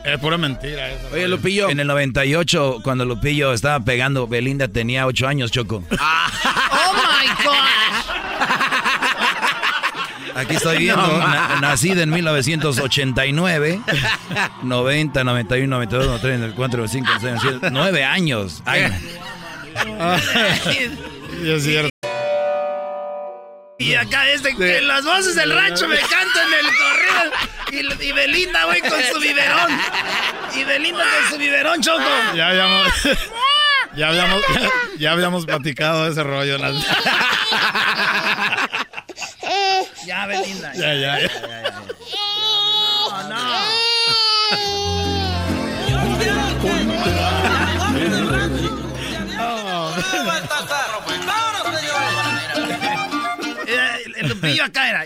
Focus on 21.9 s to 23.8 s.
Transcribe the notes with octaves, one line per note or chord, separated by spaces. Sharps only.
G3 A#3 B3 F#4